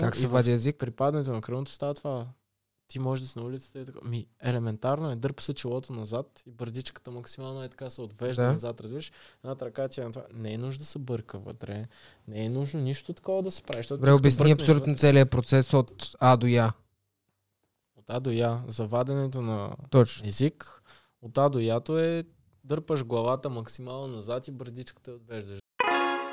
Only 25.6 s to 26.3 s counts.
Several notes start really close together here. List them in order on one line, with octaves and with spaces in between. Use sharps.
B4 G#4 F4 C#4 C#5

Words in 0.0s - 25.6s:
Как се вади език? при падането на кръвното става това. Ти можеш да си на улицата и така. Ми, елементарно е, дърпа се челото назад и бърдичката максимално е така се отвежда Да. назад, разбираш? Едната ръка ти е на това. Не е нужно да се бърка вътре. Не е нужно нищо такова да се прави. Добре, обясни абсолютно вътре- целият процес от А до Я. От А до Я, за ваденето на Точно. език, от А до Ято е дърпаш главата максимално назад и бърдичката отвеждаш.